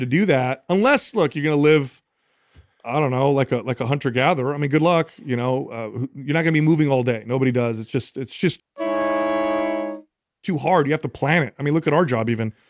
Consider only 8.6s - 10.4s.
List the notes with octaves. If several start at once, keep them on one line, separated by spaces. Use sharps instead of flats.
G#3 D#4 E4 C#5